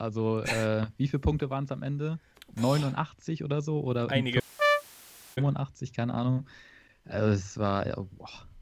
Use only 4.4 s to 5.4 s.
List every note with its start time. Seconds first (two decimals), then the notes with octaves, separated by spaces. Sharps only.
4.60 D5